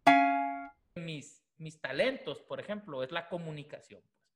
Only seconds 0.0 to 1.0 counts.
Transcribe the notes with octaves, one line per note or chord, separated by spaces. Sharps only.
C#4 F5 G#5